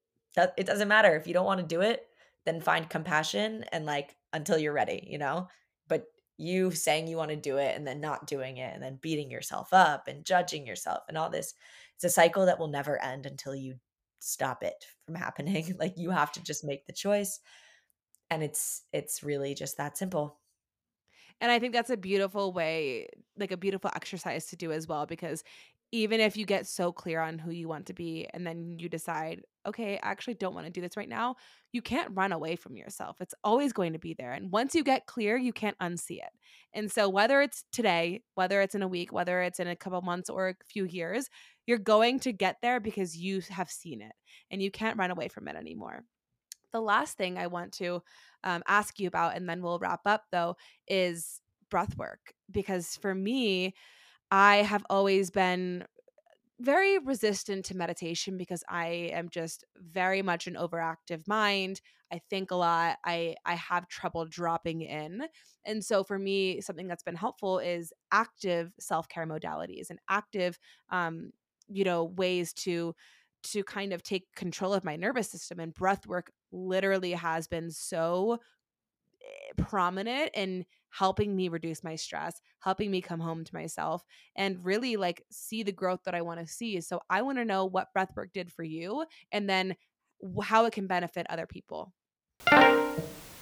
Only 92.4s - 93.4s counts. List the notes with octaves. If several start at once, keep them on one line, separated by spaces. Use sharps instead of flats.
C4 D4 A#4 F5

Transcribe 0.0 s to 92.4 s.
It doesn't matter if you don't want to do it, then find compassion and like until you're ready, you know? But you saying you want to do it and then not doing it and then beating yourself up and judging yourself and all this, it's a cycle that will never end until you stop it from happening. like you have to just make the choice and it's it's really just that simple. And I think that's a beautiful way, like a beautiful exercise to do as well, because even if you get so clear on who you want to be and then you decide, okay, I actually don't want to do this right now, you can't run away from yourself. It's always going to be there. And once you get clear, you can't unsee it. And so, whether it's today, whether it's in a week, whether it's in a couple months or a few years, you're going to get there because you have seen it and you can't run away from it anymore. The last thing I want to um, ask you about, and then we'll wrap up though, is breath work. Because for me, I have always been very resistant to meditation because I am just very much an overactive mind. I think a lot. I I have trouble dropping in. And so for me something that's been helpful is active self-care modalities and active um you know ways to to kind of take control of my nervous system and breath work literally has been so eh, prominent in helping me reduce my stress, helping me come home to myself and really like see the growth that I want to see. So I want to know what breath work did for you and then how it can benefit other people.